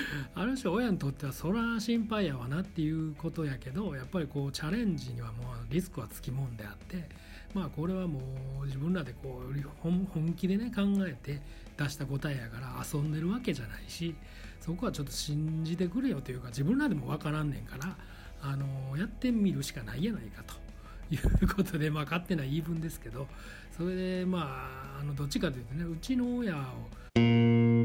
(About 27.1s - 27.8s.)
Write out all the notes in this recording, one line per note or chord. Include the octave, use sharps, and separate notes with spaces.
A#2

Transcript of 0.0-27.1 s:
ある種親にとってはそら心配やわなっていうことやけどやっぱりこうチャレンジにはもうリスクはつきもんであってまあこれはもう自分らでこう本気でね考えて出した答えやから遊んでるわけじゃないしそこはちょっと信じてくれよというか自分らでも分からんねんからあのやってみるしかないやないかと。いうことでまあ勝手な言い分ですけどそれでまああのどっちかというとねうちの親を